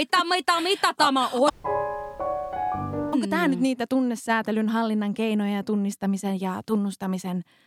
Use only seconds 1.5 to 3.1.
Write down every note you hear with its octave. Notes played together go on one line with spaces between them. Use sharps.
G#4 C#5 D5 G#5 B5 C6
C#5 D5 F#5 C#6
F#5 G#5
G1 D6
D4 A#4